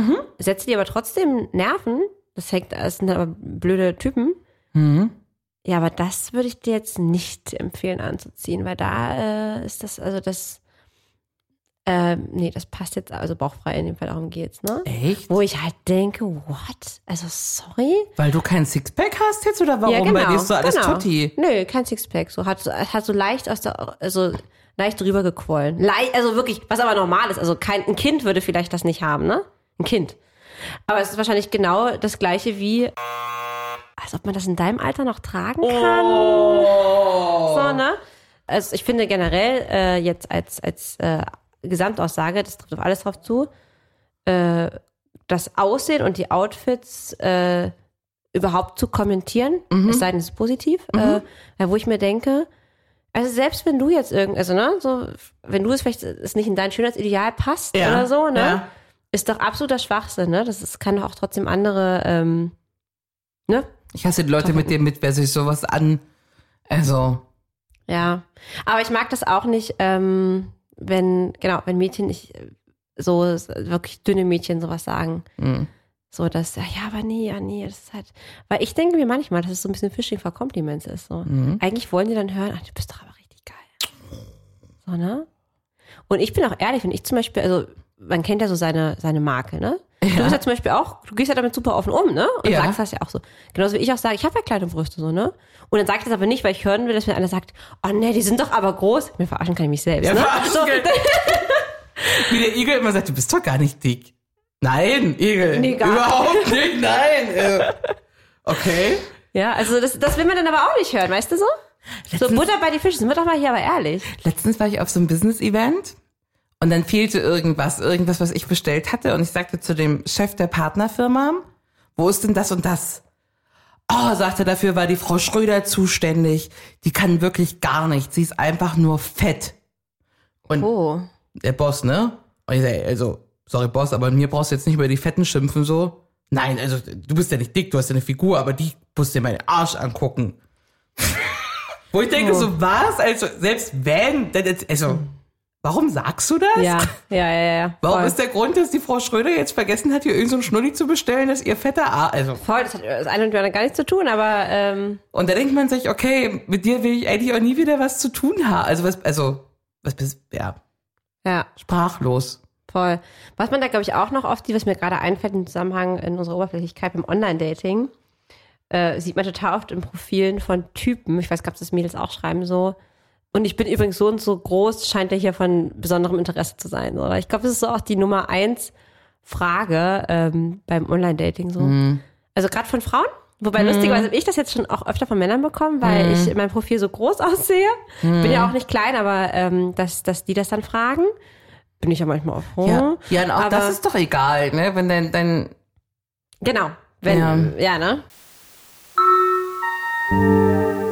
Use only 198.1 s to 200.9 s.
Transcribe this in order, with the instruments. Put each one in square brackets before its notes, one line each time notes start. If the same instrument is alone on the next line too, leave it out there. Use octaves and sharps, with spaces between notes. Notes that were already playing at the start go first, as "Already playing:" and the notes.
[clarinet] F#4 [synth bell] E6
[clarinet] A#5
[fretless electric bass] G2 [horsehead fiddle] G4 A4
[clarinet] D#5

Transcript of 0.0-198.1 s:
Setze die aber trotzdem Nerven. Das hängt, das sind aber blöde Typen. Ja, aber das würde ich dir jetzt nicht empfehlen anzuziehen, weil da äh, ist das, also das, äh, nee, das passt jetzt, also bauchfrei in dem Fall, darum geht's, ne? echt? Wo ich halt denke, what? Also sorry? Weil du kein Sixpack hast jetzt oder warum? Ja, genau. Bei dir ist so alles genau. tutti. Nö, kein Sixpack. So hat, hat so leicht aus der, also leicht drüber gequollen. Leicht, also wirklich, was aber normal ist. Also kein, ein Kind würde vielleicht das nicht haben, ne? Ein Kind. Aber es ist wahrscheinlich genau das gleiche wie, als ob man das in deinem Alter noch tragen kann. So, ne? Also ich finde generell äh, jetzt als, als äh, Gesamtaussage, das trifft auf alles drauf zu, äh, das Aussehen und die Outfits äh, überhaupt zu kommentieren, es sei denn, es ist positiv, äh, ja, wo ich mir denke, also selbst wenn du jetzt irgend, also ne, so, wenn du es vielleicht es nicht in dein Schönheitsideal passt Ja, oder so, ne, ja. ist doch absoluter Schwachsinn, ne? Das ist, kann doch auch trotzdem andere, ähm, ne? Ich hasse die Leute mit dem mit, wer sich sowas an. Also, Ja, aber ich mag das auch nicht, ähm, wenn, genau, wenn Mädchen nicht äh, so wirklich dünne Mädchen sowas sagen. Mhm. So, dass, ja, ja, aber nee, ja, nee, das ist halt, weil ich denke mir manchmal, dass es so ein bisschen Fishing for Compliments ist, so. Mhm. Eigentlich wollen die dann hören, ach, du bist doch aber richtig geil. So, ne? Und ich bin auch ehrlich, wenn ich zum Beispiel, also, man kennt ja so seine, seine Marke, ne? Du bist ja zum Beispiel auch, du gehst ja damit super offen um, ne? Und Ja. sagst das ja auch so. Genauso wie ich auch sage, ich habe ja kleine Brüste so, ne? Und dann sage ich das aber nicht, weil ich hören will, dass mir einer sagt, oh nee, die sind doch aber groß. Mir verarschen kann ich mich selbst, Ja, ne? verarschen So, Wie der Igel immer sagt, du bist doch gar nicht dick. Nein, Igel. Nee, gar Überhaupt nicht, nein. Äh, Okay. ja, also das, das will man dann aber auch nicht hören, weißt du so? So Letztens- Butter bei die Fische, sind wir doch mal hier aber ehrlich. Letztens war ich auf so einem Business-Event und dann fehlte irgendwas, irgendwas, was ich bestellt hatte. Und ich sagte zu dem Chef der Partnerfirma, wo ist denn das und das? Oh, sagte, dafür war die Frau Schröder zuständig. Die kann wirklich gar nichts. Sie ist einfach nur fett. Und Oh. der Boss, ne? Und ich sag, also, sorry Boss, aber mir brauchst du jetzt nicht über die Fetten schimpfen, so. Nein, also, du bist ja nicht dick, du hast ja eine Figur, aber die musst dir meinen Arsch angucken. Wo ich denke, so was? Also, selbst wenn, also, warum sagst du das? Ja, ja, ja, ja. Warum voll. ist der Grund, dass die Frau Schröder jetzt vergessen hat, hier irgendeinen so einen Schnulli zu bestellen, dass ihr fetter Arsch, also, Voll, das hat das eine mit dem anderen gar nichts zu tun, aber ähm, und da denkt man sich, okay, mit dir will ich eigentlich auch nie wieder was zu tun haben. Also, was, also, was bist, ja, ja, sprachlos. voll. Was man da, glaube ich, auch noch oft, was mir gerade einfällt im Zusammenhang in unserer Oberflächlichkeit beim Online-Dating, äh, sieht man total oft in Profilen von Typen, ich weiß nicht, ob das Mädels auch schreiben so, und ich bin übrigens so und so groß, scheint er hier von besonderem Interesse zu sein. Oder? Ich glaube, das ist so auch die Nummer eins Frage ähm, beim Online-Dating so. Also gerade von Frauen. Wobei lustigerweise habe ich das jetzt schon auch öfter von Männern bekommen, weil ich in meinem Profil so groß aussehe. Bin ja auch nicht klein, aber ähm, dass, dass die das dann fragen, bin ich ja manchmal auch froh. Ja, ja und auch aber, das ist doch egal, ne? Wenn dein, dein Genau. Wenn, Ja. ja. ne?